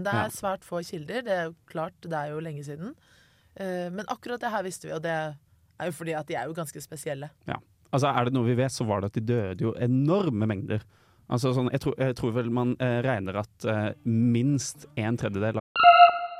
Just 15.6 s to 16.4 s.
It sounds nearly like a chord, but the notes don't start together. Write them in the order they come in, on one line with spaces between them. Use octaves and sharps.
F6 E6 F5